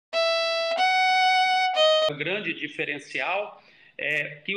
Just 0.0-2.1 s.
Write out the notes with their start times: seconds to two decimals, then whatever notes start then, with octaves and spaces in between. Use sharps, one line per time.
0.14 E5
0.78 F#5
1.75 D#5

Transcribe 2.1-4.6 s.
o grande diferencial, é, que